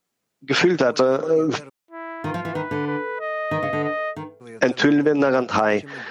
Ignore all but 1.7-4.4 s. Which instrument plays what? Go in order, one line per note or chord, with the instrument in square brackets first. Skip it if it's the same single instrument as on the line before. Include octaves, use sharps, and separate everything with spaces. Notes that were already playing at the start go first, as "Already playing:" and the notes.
[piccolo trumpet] E4
[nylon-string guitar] D#3 [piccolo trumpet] F4
[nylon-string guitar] F3
E3
[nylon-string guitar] D#3 [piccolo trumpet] B4
[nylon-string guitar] D3
[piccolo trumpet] B4
D#5
[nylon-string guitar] D#3
C#3
D3
[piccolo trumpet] D#5
[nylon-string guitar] D#3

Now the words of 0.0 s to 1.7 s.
gefühlt hatte,